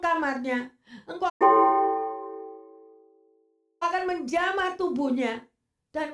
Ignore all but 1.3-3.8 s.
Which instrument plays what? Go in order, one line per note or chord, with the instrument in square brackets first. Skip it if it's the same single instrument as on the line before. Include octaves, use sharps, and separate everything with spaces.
[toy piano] E4 G4 A4 C#5 G5 C6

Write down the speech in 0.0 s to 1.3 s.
kamarnya. Engkau